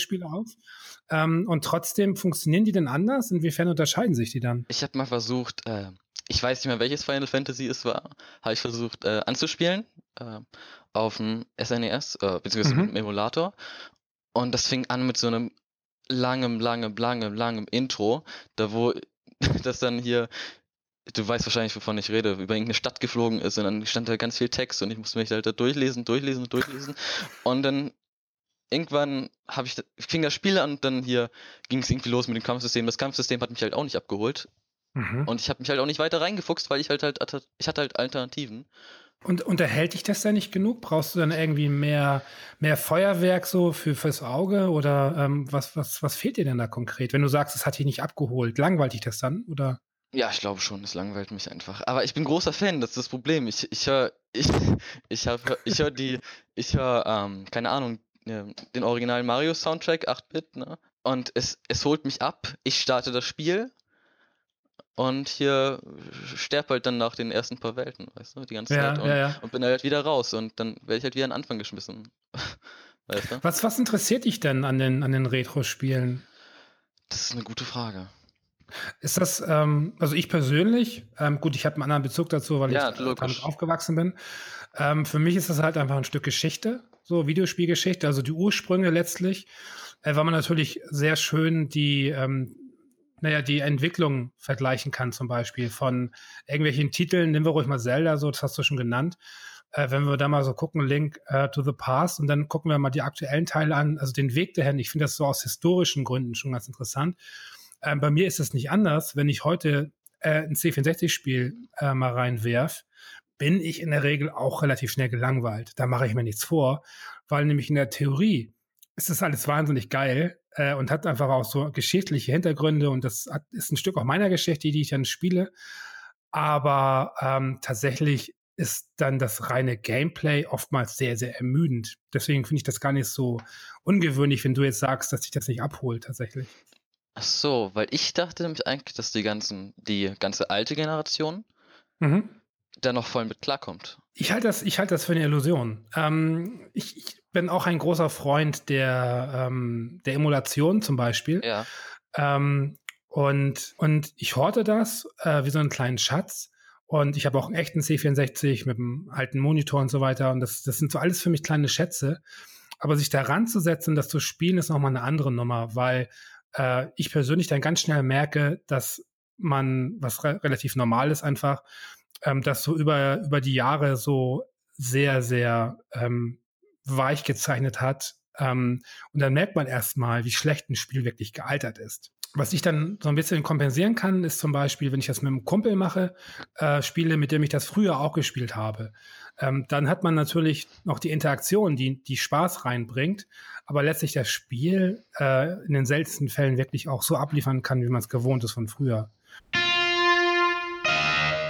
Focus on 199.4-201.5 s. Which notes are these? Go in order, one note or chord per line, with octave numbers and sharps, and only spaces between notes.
F4
D#5 F5